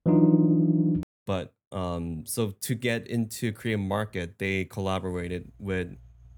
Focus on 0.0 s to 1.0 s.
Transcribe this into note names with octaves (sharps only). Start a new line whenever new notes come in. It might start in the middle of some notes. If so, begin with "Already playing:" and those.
E3 F#3 D4 D#4 F4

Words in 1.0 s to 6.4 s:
But um, so to get into Korean market, they collaborated with